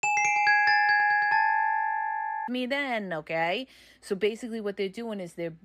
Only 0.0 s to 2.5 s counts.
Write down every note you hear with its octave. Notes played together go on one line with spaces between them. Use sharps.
G#5 E7
C7
D7
G#5
G#6
G#5 A6
G#6
G#5
G#6
G#6
A5 A6